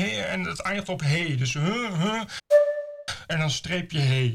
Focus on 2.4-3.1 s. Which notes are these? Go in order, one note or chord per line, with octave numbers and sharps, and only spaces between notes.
D5